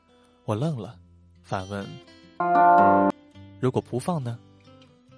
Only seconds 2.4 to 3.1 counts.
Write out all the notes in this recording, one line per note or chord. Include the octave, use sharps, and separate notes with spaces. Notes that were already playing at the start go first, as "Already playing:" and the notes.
Already playing: F3 F4
D4
G2